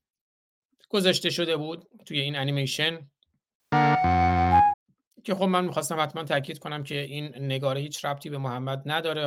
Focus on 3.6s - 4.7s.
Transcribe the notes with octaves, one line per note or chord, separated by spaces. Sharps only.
D3 A#3 F#5
F2
G#5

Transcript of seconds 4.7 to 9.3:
که خب من می‌خواستم حتما تاکید کنم که این نگاره هیچ ربطی به محمد نداره.